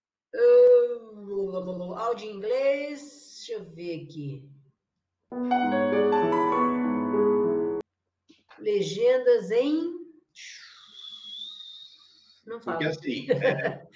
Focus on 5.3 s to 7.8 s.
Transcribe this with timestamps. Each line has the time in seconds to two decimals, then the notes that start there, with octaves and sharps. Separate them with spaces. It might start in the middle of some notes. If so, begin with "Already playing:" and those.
5.32 B3
5.51 F#5
5.62 G#2
5.71 C#5
5.92 G#3 D5
6.12 A5
6.22 E3
6.32 B5
6.52 B3 C#6
6.83 G#2
7.13 G#3
7.43 E3